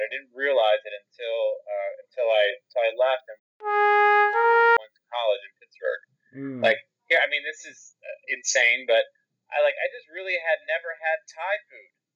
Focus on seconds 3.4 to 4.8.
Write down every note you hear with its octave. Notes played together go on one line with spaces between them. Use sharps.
G#4
A#4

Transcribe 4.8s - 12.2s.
went to college in Pittsburgh. Mm. Like, yeah, I mean, this is uh, insane, but I like I just really had never had Thai food